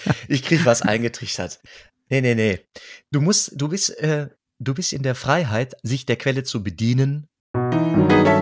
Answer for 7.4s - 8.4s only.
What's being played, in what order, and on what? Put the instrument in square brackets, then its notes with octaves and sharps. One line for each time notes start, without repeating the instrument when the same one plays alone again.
[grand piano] B2
[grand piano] E3 [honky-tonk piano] D#4
[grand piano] G2 D#3 F#3
[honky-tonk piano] B3 D#4 G#4
C#4 A4 E5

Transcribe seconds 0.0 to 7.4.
ich krieg was eingetrichtert. Nee, nee, nee. Du musst, du bist, äh, du bist in der Freiheit, sich der Quelle zu bedienen